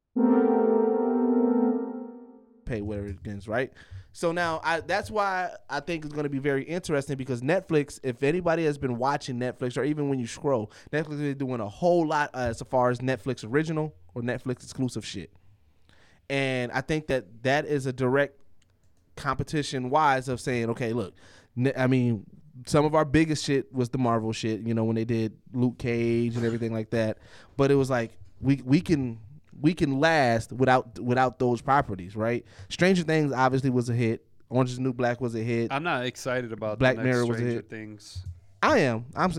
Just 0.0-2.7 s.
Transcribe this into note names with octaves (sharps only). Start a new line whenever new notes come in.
A3 B3 C4 G4 A4 A#4